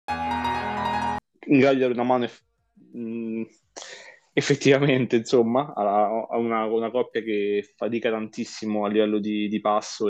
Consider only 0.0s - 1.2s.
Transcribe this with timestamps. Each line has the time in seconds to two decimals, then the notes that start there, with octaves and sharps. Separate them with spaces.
0.08 E2 G#5
0.26 E1 A#5
0.43 B2 A#5
0.55 G#5
0.60 G#3
0.77 E2 B5
0.85 A#5
0.93 G#5
1.02 A#5